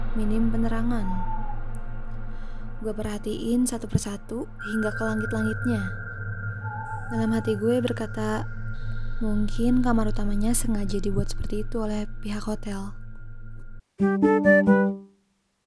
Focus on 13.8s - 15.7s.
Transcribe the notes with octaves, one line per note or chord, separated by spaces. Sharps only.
G3 G4
D4 A4
G3 D5
G3 B4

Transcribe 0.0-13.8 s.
minim penerangan. Gue perhatiin satu persatu hingga ke langit-langitnya. Dalam hati gue berkata, mungkin kamar utamanya sengaja dibuat seperti itu oleh pihak hotel.